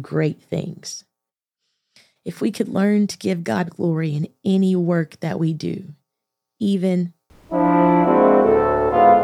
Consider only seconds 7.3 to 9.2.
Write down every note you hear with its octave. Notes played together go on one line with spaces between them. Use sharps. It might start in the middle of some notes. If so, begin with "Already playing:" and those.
F3 D4 E4
G#3 A#3 C4 D4 E4 F#4
D2 A2 A4
G#2 B3 E4 F4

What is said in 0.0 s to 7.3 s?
great things. If we could learn to give God glory in any work that we do, even